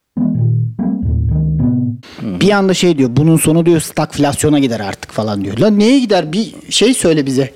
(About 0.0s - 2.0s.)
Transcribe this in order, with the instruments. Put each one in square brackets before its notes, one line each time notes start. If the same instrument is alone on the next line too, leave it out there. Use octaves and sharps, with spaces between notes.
[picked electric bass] E3 G#3 B3
A#2 D#3
G3 A3 A#3 C4
D#2 A2
C#2 D#3
A2 C3 B3